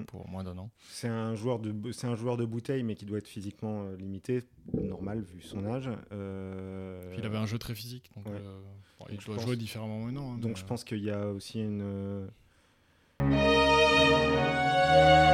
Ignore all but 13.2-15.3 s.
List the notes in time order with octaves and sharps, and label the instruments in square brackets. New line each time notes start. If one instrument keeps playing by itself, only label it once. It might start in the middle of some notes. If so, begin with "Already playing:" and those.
Already playing: [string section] C#2 C#3
A#4 D#5
D#2 C#3
C#5 F#5
D#2 D#3